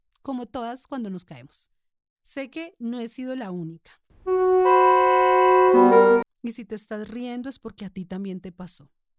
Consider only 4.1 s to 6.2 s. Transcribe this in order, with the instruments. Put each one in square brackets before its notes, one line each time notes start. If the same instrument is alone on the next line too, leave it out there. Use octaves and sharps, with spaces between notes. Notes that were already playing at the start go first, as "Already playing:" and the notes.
[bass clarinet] F#4
[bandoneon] C5 B5
[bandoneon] G3 [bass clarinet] B3
[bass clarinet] A#4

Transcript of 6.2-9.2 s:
y si te estás riendo es porque a ti también te pasó.